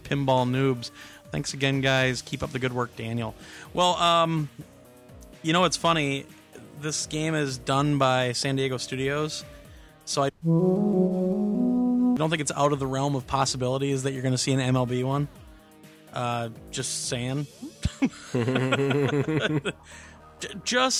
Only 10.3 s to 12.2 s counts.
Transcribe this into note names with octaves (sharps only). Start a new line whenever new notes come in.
E3
F#3
G#3
F#3
F#3
G#3
B3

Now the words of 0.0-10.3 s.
pinball noobs? Thanks again, guys. Keep up the good work, Daniel. Well, um, you know, it's funny. This game is done by San Diego Studios, so I